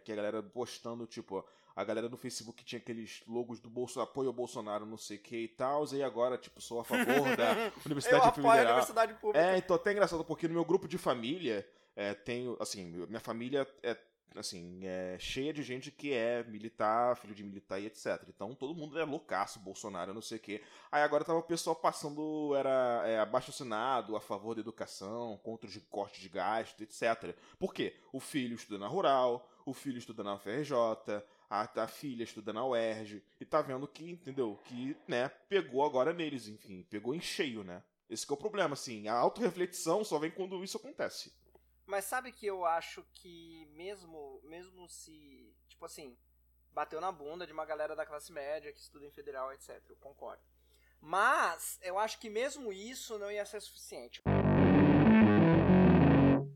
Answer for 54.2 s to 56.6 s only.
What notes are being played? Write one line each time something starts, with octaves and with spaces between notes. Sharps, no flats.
G1
G1
F#2
D3
G#1
A3
G#2
E3
F#1
F#3
E2
C#3
F#1